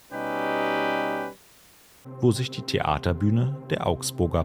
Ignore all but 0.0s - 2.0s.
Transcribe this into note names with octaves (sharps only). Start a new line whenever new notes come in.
B2 G3 C#4 D#4 G4 B4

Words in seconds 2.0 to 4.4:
wo sich die Theaterbühne der Augsburger